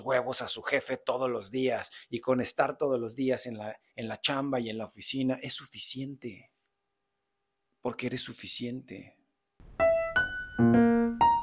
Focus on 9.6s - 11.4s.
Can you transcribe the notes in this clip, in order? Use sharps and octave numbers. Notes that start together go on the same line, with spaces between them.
E5
F#6
A#2
A#3
A#5